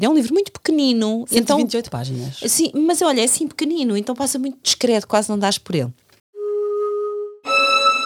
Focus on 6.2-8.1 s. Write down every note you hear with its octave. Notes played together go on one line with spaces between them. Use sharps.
G#4
C#5 E6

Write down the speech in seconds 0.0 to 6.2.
É um livro muito pequenino. Então, 128 páginas. Sim, mas olha, é assim pequenino, então passa muito discreto, quase não dás por ele.